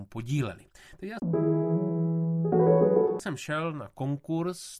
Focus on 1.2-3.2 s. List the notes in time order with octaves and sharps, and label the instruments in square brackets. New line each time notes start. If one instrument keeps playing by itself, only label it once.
[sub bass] E3
[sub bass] D#3 [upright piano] E4 G#4
[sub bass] E3
F#3
E3
[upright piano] G#4
[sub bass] E3 [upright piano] F#4 A4
[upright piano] B4
A4 C#5
[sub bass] F#3 [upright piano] G#4 B4
[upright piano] F#4 A4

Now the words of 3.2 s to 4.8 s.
jsem šel na konkurs,